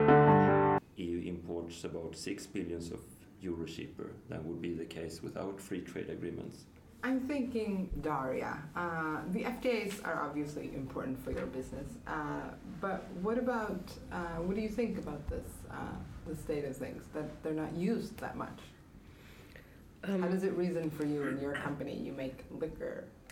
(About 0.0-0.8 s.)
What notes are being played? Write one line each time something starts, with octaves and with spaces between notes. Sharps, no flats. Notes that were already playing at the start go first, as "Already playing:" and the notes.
Already playing: D2 A3
D3
G2
G3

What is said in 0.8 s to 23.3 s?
EU imports about six billions of euro cheaper than would be the case without free trade agreements. I'm thinking, Daria, uh, the FTAs are obviously important for your business, uh, but what about, uh, what do you think about this, uh, the state of things, that they're not used that much? Um, How does it reason for you in your company? You make liquor,